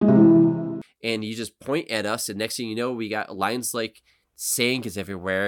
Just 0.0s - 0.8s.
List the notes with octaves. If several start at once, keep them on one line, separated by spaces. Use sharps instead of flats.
G#3
C3
E3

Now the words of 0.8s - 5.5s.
And you just point at us. And next thing you know, we got lines like saying is everywhere.